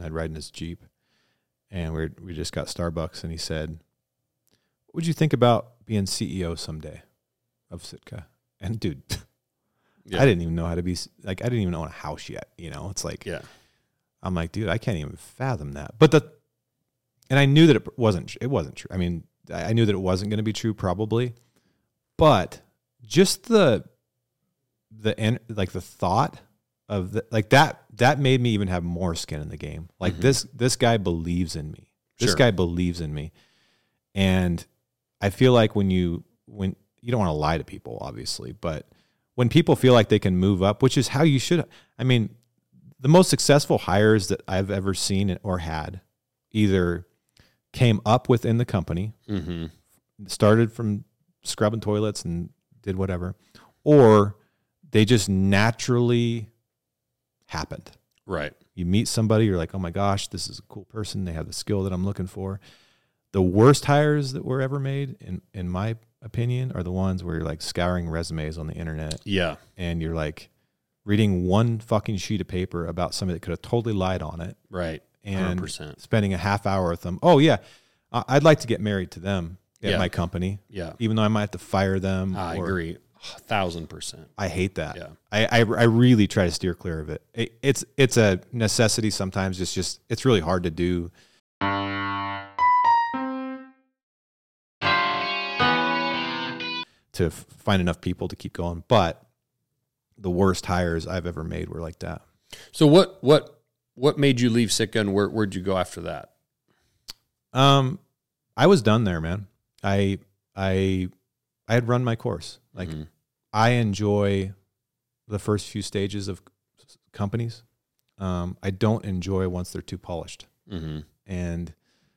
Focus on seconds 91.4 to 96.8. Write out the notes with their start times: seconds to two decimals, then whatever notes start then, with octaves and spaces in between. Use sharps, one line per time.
91.61 G2
92.59 B5
92.85 A#5
93.14 C4
94.82 D3 F#3 G3 F4 E5
95.22 C#4
95.59 E3 B3
96.14 C3
96.61 B4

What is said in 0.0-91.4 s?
I'd ride in his Jeep, and we we just got Starbucks, and he said, "What would you think about being CEO someday of Sitka?" And dude, Yeah. I didn't even know how to be like I didn't even own a house yet. You know, it's like Yeah. I'm like, dude, I can't even fathom that. But the and I knew that it wasn't it wasn't true. I mean, I knew that it wasn't going to be true probably, but just the the en- like the thought of the, like that that made me even have more skin in the game. Like mm-hmm. this this guy believes in me. This Sure. guy believes in me, and I feel like when you when you don't want to lie to people, obviously, but when people feel like they can move up, which is how you should. I mean, the most successful hires that I've ever seen or had either came up within the company, mm-hmm. started from scrubbing toilets and did whatever, or they just naturally happened. Right. You meet somebody, you're like, oh my gosh, this is a cool person. They have the skill that I'm looking for. The worst hires that were ever made, in in my opinion, are the ones where you're like scouring resumes on the internet Yeah. and you're like reading one fucking sheet of paper about somebody that could have totally lied on it Right. and 100%. spending a half hour with them. Oh yeah, I'd like to get married to them at Yeah. my company. Yeah. even though I might have to fire them. I or- agree. Thousand percent. I hate that. Yeah. I, I I really try to steer clear of it. it. It's it's a necessity sometimes. It's just it's really hard to do